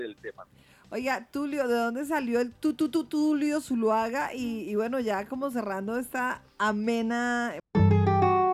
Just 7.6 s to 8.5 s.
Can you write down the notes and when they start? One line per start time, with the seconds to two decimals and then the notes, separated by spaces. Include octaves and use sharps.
7.75 G2 E3 G3 A4
7.91 G#4
8.06 G4
8.22 F#4